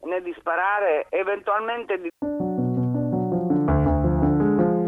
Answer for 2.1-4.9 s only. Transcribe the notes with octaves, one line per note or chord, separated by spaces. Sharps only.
D4
F#3
B2
B2
D4
F#3
F3
D3
D2
D2
F3
D3
G#3
F3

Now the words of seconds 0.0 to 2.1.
né di sparare, eventualmente di